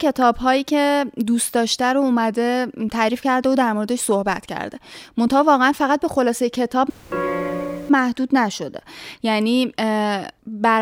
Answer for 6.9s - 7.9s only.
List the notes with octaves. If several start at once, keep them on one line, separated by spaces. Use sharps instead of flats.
F3 D4 F4 F#4 B4 C#5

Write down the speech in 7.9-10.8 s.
محدود نشده. یعنی بر